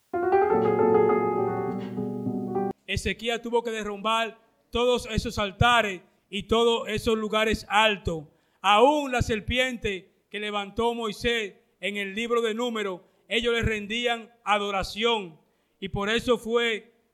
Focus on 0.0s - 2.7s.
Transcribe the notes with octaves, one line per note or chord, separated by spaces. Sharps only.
F4
F#4
G4
G#4
A#2 F#3 A4
G#4
A#2 F#3 A4
G#4
A#2 F#3 G#4
A#2 F#3 G4
F#4
G4
B2 G3
B2 G3 G#4
B2 G3
F#4
G3 G4